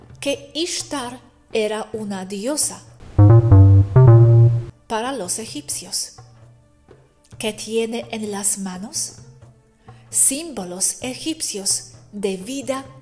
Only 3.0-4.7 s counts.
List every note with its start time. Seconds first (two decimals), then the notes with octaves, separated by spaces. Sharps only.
3.19 G#2
3.29 A#2
3.51 G2
3.96 C3
4.07 A#2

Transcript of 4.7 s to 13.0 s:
para los egipcios. ¿Qué tiene en las manos? Símbolos egipcios de vida